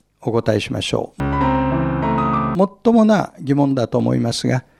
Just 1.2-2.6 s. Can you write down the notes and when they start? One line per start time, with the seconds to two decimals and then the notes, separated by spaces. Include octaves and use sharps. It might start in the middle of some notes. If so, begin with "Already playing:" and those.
Already playing: C#2
1.33 B5
1.41 C4 A#5
1.72 E3
2.02 A3 A#5
2.18 D#6
2.33 D6